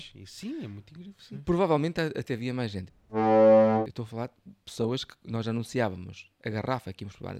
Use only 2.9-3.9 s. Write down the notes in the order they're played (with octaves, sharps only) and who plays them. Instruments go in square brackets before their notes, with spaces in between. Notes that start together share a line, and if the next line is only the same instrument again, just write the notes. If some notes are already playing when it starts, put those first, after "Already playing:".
[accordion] A2